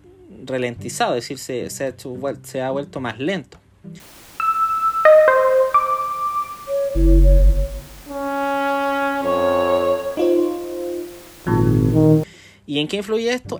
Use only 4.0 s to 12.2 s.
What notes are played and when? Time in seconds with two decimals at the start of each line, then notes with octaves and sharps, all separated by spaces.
4.40 E6
5.05 D#5
5.28 C5
5.74 D6
6.68 C#5
6.95 F#1 E4
7.24 C#5
7.39 G1
8.09 C#4
9.23 F2 C#5
10.17 D#4 F4 C5
11.47 G#1 A#2 F3
11.93 D#3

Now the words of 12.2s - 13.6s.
¿Y en qué influye esto?